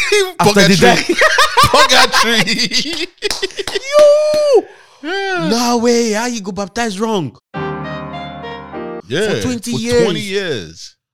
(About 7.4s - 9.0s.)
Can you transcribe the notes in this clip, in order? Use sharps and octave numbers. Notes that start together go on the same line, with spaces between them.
D#2 D3 G3 C4 G4
D#5
F5
A#4
F3 A#3 D#4 G4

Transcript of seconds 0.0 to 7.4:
After they Purgatory. Purgatory. Yo! No way. How you go baptized wrong?